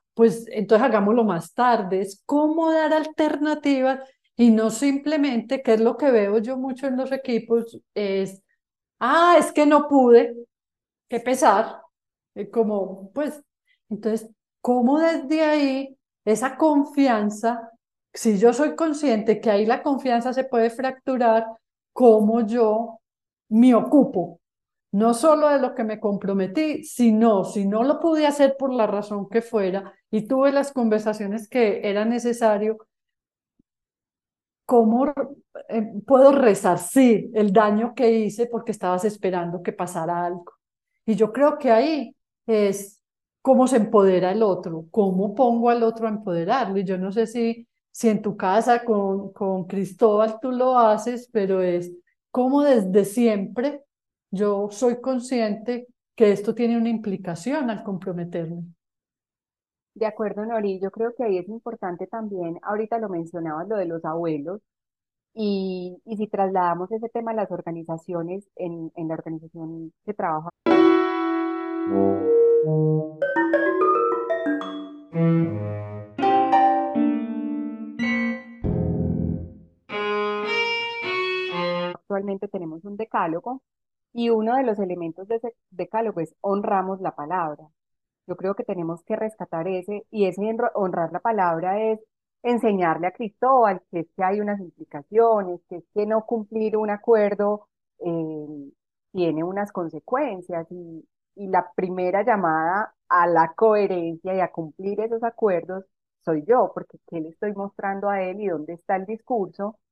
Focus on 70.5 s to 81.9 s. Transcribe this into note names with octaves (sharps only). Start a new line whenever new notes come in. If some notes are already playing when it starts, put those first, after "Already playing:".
E4 F#4
G2
A#4
D#3
C#5
E4
D5
F#4
A4
A#4
F4
E5
D4
D6
E3
G#2
C#4 E4 F4 G4 C5
D5 G5 A#5
A3 A#3 D4
A#3 C5 B6 C#7
E1 B1 F2 G#2
G#3
A#4
F#4
F3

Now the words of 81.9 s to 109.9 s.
actualmente tenemos un decálogo, y uno de los elementos de ese decálogo es honramos la palabra. Yo creo que tenemos que rescatar ese, y ese honrar la palabra es enseñarle a Cristóbal que es que hay unas implicaciones, que es que no cumplir un acuerdo eh, tiene unas consecuencias y, y la primera llamada a la coherencia y a cumplir esos acuerdos soy yo, porque ¿qué le estoy mostrando a él y dónde está el discurso?